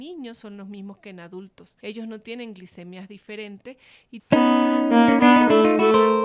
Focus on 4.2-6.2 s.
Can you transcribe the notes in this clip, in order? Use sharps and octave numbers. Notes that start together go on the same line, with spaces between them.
B3 C#4 D#4
A#3
C#4
B3 D4
D#4
A3 D4 E4
D#4 F4
A3 E4 F#4
A#4 C5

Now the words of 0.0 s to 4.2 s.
niños son los mismos que en adultos. Ellos no tienen glicemias diferentes y